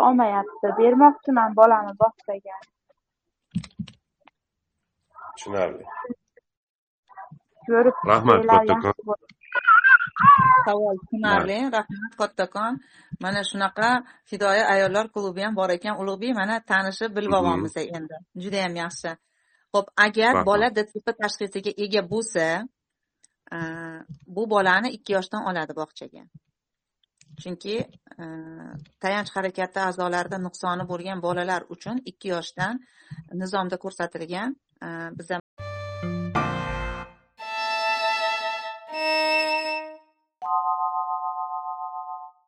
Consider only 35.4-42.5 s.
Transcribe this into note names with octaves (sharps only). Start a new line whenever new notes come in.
G2 D5
F3
A#1 F2 D3 F3 C5 D6
G#1
E5 A5
D#4 E7
F#5 A5 C6 D#6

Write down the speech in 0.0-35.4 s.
olmayapti. Bermoqchiman bolamni bog'chaga. Tushunarli. Ko'rib Rahmat, kattakon. Savol tushunarli rahmat kattakon. Mana shunaqa fidoyi ayollar klubi ham bor ekan. Ulug'bek mana tanishib bilib olganmiz endi. Judayam yaxshi. Ho'p agar bola dtp tashxisiga ega bo'lsa bu bolani ikki yoshdan oladi bog'chaga. Chunki tayanch harakati a'zolarida nuqsoni bo'lgan bolalar uchun ikki yoshdan nizomda ko'rsatilgan biza